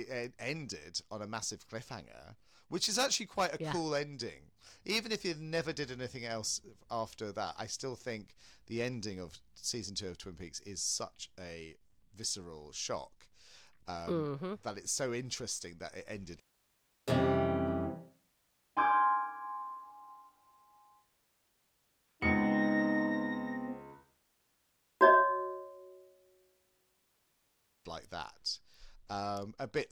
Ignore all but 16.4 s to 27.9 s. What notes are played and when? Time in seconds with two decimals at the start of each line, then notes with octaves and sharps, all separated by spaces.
17.08 F2 C3 E3 G3 C#4
18.77 G#5 C6 D6 F6 G6 G#6
22.22 C#2 B3 C4 D#4 A#6 C#7
25.01 F#4 C#5 D#5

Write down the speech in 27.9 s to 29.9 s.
like that. Um, a bit